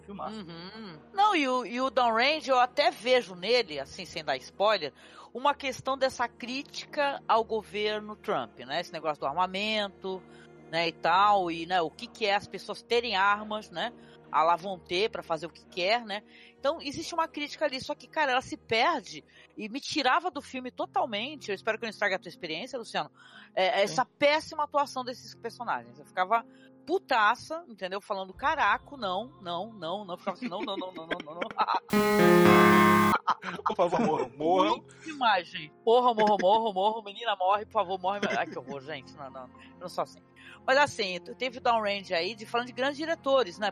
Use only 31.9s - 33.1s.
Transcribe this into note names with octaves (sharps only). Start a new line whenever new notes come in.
G#3
F3
G#2
G#2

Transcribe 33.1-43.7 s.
Por favor, morram. Morram. Muito demais, gente. Morra, morra, morra, morra. Menina morre, por favor, morre. Ai, que horror, gente. Não, não. Eu não sou assim. Mas assim, teve downrange aí de falando de grandes diretores, né?